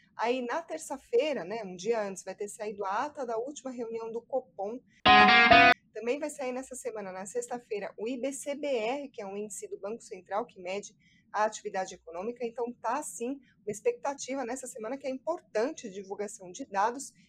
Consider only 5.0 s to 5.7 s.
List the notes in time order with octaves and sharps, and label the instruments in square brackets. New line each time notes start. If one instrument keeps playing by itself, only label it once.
[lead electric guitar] G#3 [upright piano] F#5
[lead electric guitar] A#3
[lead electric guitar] B3 [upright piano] F5